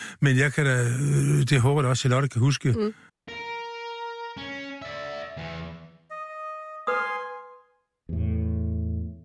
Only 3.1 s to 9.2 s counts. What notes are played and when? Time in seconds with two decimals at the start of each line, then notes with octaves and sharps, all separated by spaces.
3.28 A#4
4.37 C#4
4.82 D5 E5
5.37 E2 E3
6.10 D#5
6.87 B4 G#5 C6 D#6
8.09 E2 A2